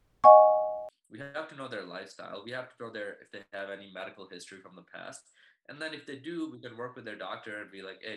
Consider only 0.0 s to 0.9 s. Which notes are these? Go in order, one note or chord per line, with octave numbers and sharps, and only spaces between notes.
D#5 F#5 G#5 C#6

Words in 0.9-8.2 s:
we have to know their lifestyle. We have to know their if they have any medical history from the past. And then if they do, we can work with their doctor and be like, hey